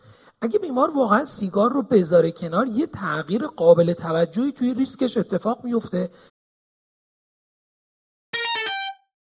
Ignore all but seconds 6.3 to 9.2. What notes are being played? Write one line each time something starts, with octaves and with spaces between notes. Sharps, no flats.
A#4
A#5
A4
G5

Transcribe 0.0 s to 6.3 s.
اگه بیمار واقعا سیگار رو بذاره کنار یه تغییر قابل توجهی توی ریسکش اتفاق میفته